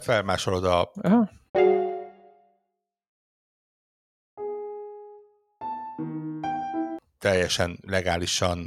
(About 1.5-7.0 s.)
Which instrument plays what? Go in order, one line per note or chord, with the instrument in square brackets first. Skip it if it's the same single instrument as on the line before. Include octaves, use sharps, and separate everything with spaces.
[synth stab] G3 F#4 G#4 F5
[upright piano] G#4
A5
D#3
G5
E4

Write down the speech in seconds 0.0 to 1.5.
felmásolod a Aha.